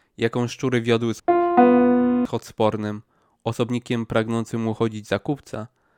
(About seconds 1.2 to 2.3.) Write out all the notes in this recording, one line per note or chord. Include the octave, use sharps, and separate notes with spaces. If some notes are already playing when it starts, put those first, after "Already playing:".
F4
B3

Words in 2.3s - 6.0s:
Hotspornem, osobnikiem pragnącym uchodzić za kupca,